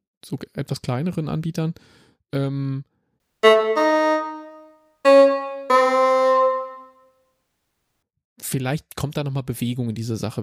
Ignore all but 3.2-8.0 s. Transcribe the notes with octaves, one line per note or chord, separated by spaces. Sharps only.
A3
D#4
C#4
C4